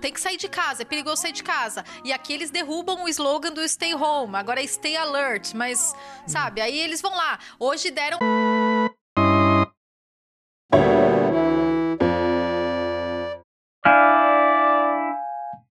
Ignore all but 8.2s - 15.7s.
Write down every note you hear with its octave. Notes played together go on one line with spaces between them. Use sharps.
A3 B4 B5
G2 C#4 E4 D#5 C6 D#6
D2 A#2 G3 B3 C#5 E5
E3 E4
F2 D5
D4 E4 D5 F5 G#5 F6 G6